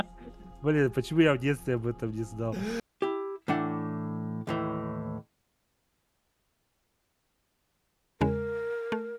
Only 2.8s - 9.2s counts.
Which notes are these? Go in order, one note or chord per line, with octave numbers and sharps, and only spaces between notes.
E4 G4
A2 E3 D4 F#5
D#2 A2 E3
E2 C#3 G#3 A#4
A3